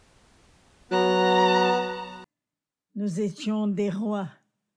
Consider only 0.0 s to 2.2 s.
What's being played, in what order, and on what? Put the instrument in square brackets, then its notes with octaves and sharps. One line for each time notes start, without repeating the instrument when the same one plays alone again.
[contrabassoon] F#3 [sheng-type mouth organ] B3 F#6 [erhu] A#5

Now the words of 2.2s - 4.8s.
Nous étions des rois,